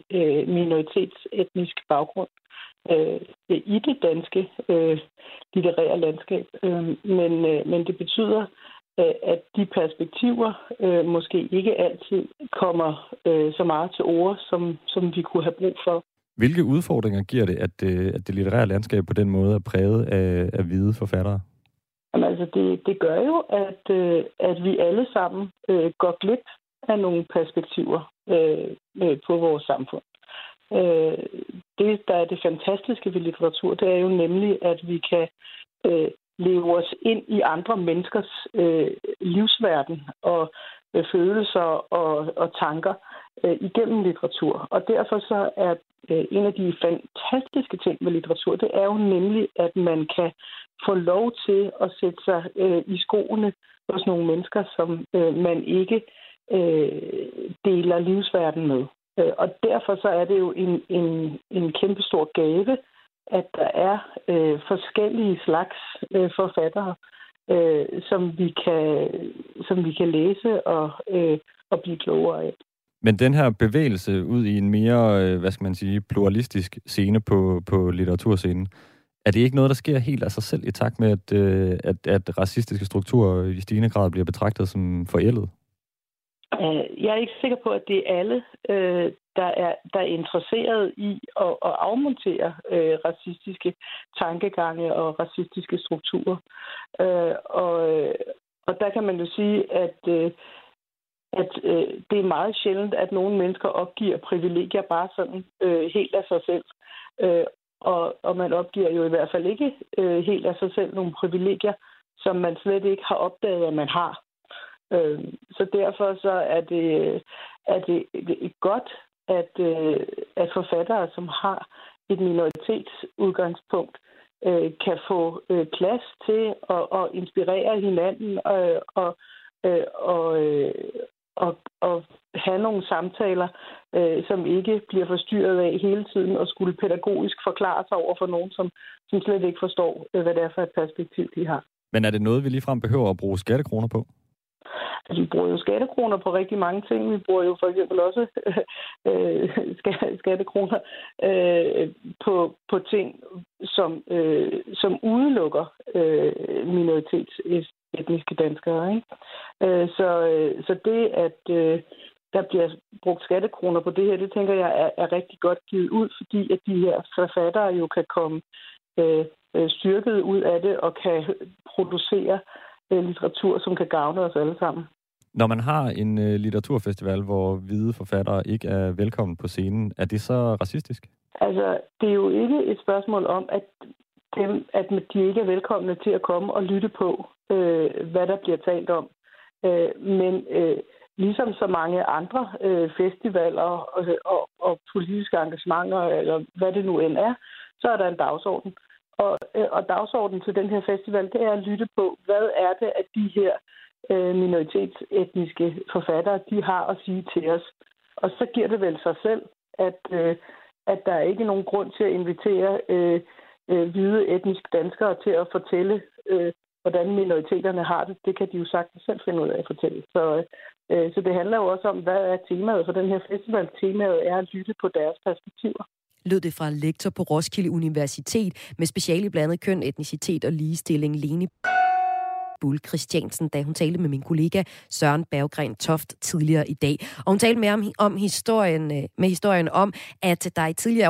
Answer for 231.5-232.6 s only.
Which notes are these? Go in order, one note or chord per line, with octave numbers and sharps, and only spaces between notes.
F4 F#4 F#6